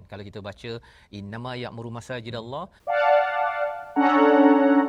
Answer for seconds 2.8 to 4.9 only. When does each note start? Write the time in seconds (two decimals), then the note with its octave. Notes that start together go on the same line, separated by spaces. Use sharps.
2.87 D5 F5 F#5 A5
3.96 C#4 D4 A4 C#5 F#5 A#5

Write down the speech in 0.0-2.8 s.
Kalau kita baca innama ya'muru masajidallah